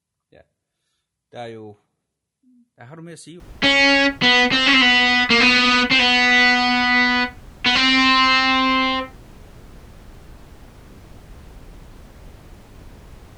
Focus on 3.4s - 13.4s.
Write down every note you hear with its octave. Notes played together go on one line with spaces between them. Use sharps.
C#4
B3
C4
C#4
C4
B3
A#3
B3
C4
B3
B3
C4